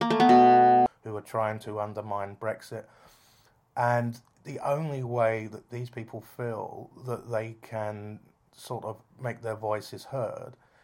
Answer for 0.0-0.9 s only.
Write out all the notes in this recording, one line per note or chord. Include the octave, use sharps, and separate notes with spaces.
A#3
A3
B3
B2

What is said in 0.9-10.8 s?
who are trying to undermine Brexit. And the only way that these people feel that they can sort of make their voices heard